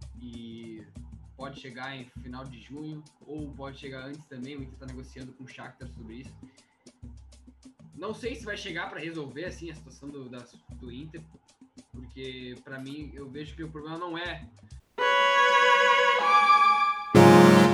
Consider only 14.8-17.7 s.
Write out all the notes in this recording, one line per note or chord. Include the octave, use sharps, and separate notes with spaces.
B4 C#5
G#5 D6
G#2 C#3 F#3 G#3 A#3 F4 G#4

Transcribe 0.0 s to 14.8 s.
e pode chegar em final de junho ou pode chegar antes também. O Inter está negociando com o Shakhtar sobre isso. Não sei se vai chegar para resolver assim a situação do, da, do Inter, porque para mim eu vejo que o problema não é